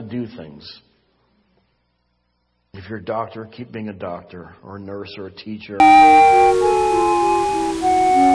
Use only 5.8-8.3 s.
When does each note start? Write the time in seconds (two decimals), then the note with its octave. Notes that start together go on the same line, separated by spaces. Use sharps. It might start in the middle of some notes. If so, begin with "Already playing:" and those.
Already playing: D#4 G5
6.00 A#4
6.30 F#4
6.61 A4 G#5
6.91 F4
7.21 G4
7.52 E4
7.82 F#4 F#5
8.12 C#4